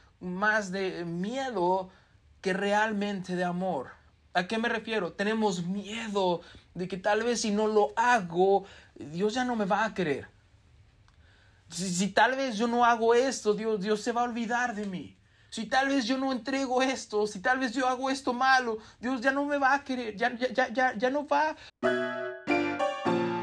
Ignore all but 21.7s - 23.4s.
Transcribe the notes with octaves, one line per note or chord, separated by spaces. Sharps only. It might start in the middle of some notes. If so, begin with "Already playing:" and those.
B2 D#5 E5 F#6 G#6
G1 D4 F4 D7
C#5 D5 G5
A#2 C#3 F3 A5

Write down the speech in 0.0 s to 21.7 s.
más de miedo que realmente de amor. ¿A qué me refiero? Tenemos miedo de que tal vez si no lo hago, Dios ya no me va a querer. Si, tal vez yo no hago esto, Dios, Dios se va a olvidar de mí. Si tal vez yo no entrego esto, si tal vez yo hago esto malo, Dios ya no me va a querer, ya, ya, ya, ya no va